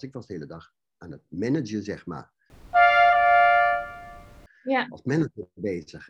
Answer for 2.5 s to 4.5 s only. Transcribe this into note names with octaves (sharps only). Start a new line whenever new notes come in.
D5 F5
D5 F5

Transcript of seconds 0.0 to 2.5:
Ik was de hele dag aan het managen, zeg maar